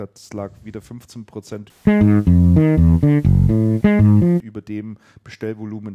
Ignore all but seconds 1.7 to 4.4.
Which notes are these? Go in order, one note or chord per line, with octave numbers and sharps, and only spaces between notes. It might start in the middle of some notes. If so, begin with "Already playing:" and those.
G#3
G#2
F2
D#3
E2
D3
F#1
A2
G#3
G#2
F3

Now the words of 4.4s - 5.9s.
über dem Bestellvolumen